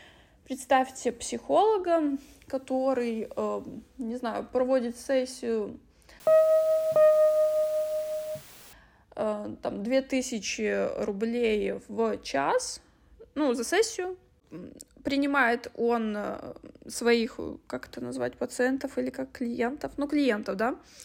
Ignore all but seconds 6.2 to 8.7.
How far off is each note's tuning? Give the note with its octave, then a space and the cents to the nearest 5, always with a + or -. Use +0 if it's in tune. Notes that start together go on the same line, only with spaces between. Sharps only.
D#5 +30
D#5 -15